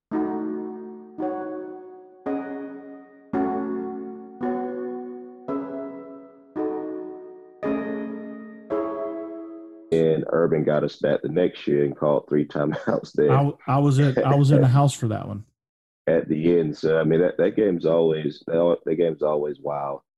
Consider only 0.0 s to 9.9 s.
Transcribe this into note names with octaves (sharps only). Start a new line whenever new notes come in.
A3 D#4 F#4
D#4 F#4 C#5 F#5
C#4 G#4 D#5 F#5
A3 C#4 F#4
B3 F#4 C#5
C#4 G#4 B4 E5
D#4 F#4 A4 D#5
A3 C#4 G#4 D#5
E4 G#4 C#5 E5